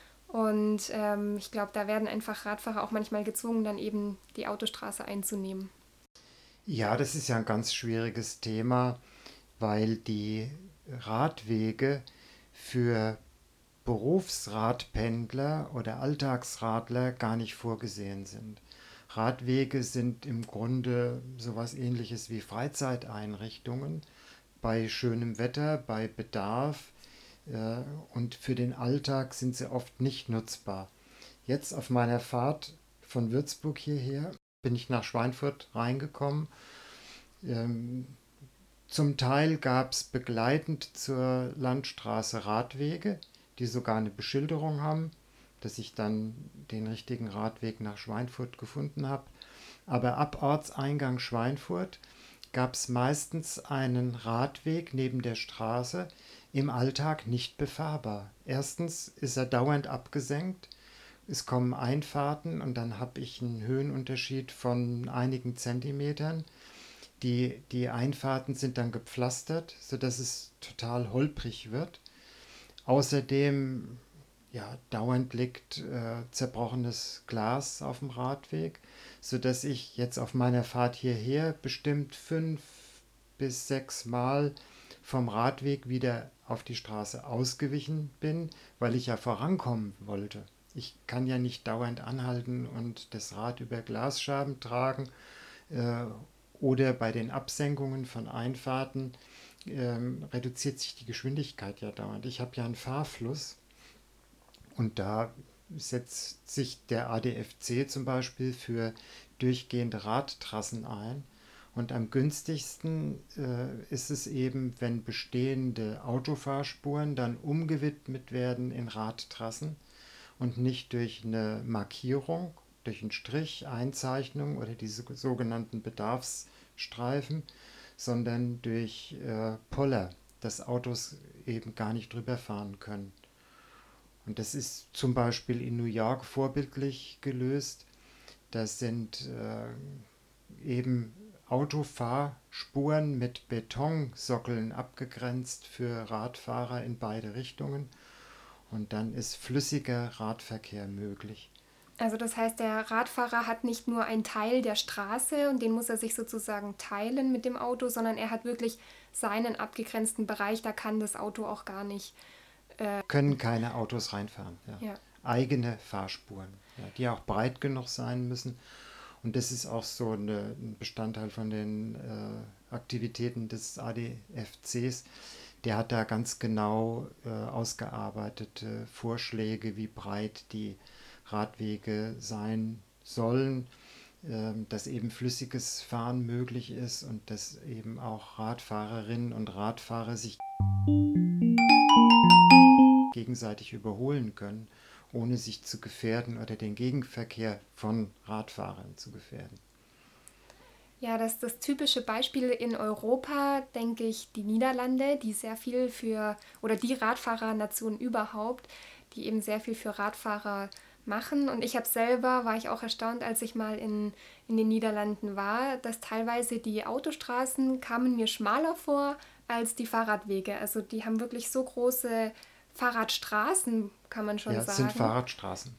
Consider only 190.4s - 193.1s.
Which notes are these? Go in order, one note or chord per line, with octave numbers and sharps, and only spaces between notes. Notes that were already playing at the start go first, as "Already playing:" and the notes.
Already playing: G5
G2
D4
F3
A#3
G5
D4 G#5
B5
A#3
A#5
F3
A#5
C4 G#5
C4